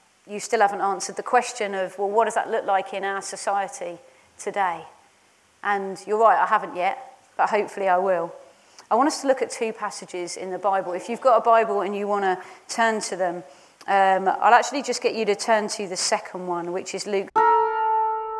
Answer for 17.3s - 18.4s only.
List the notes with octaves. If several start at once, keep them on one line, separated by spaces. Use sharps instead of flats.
A4 A#4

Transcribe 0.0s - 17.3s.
you still haven't answered the question of, well, what does that look like in our society today? And you're right, I haven't yet, but hopefully I will. I want us to look at two passages in the Bible. If you've got a Bible and you want to turn to them, um, I'll actually just get you to turn to the second one, which is Luke